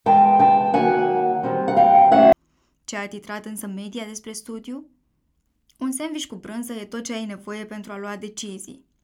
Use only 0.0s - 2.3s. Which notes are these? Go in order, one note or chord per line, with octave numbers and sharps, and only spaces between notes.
E3 G#3 B3 G5 A5
G5 A5
D#3 F#3 A#3 F#5 G#5
D#3 G3 C4
F#5
F5 G5
F#3 A3 C#4 E4 E5 F#5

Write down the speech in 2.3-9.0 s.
Ce a titrat însă media despre studiu? Un sandwich cu brânză e tot ce ai nevoie pentru a lua decizii.